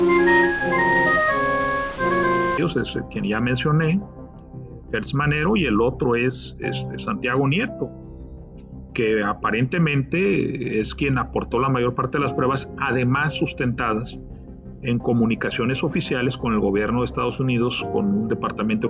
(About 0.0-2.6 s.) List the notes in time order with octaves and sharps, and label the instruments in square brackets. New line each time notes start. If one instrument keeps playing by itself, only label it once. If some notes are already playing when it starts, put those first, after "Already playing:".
Already playing: [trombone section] F#3 C#4 F4
[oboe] C6
G#5
A#5
G#5
[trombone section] F#2 C#3 F3 C4 [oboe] G#5
[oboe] C6
A#5
A#5
D#5
D#5
[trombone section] C#3 G#3 C4 [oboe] C#5
[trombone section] C3 F#3 A#3 F4 [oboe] C5
[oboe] C#5
C5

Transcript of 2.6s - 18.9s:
ellos es quien ya mencioné, Gertz Manero, y el otro es este, Santiago Nieto, que aparentemente es quien aportó la mayor parte de las pruebas, además sustentadas en comunicaciones oficiales con el gobierno de Estados Unidos, con un departamento